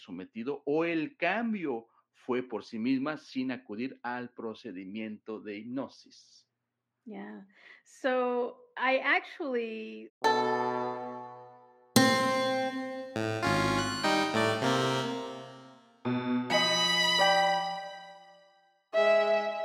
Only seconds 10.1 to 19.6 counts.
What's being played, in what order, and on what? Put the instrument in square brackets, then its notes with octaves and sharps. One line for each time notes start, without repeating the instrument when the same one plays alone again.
[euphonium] B2 [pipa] A4
[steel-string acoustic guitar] C4
[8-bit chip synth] A2
G#1 C#4 F4
F#6
G3 D#4 G5
A2 A3 D5
C3 A#3 C4
[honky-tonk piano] B2
[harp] F3 [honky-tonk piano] D#5 G#5 C#7 [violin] B5
[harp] D5 G5
[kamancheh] G#3 E5